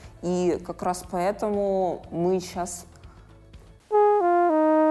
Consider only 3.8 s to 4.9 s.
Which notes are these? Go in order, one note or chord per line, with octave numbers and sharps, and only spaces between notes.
G#4
F4
D#4